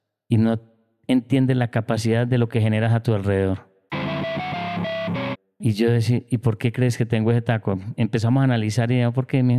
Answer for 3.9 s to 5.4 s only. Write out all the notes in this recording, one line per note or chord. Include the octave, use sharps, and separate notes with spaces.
F#2 D3 G3 C4 E4 C5
E5
E5
F#5
G#2 F3 F5
E5
B2 G3 C4 C#5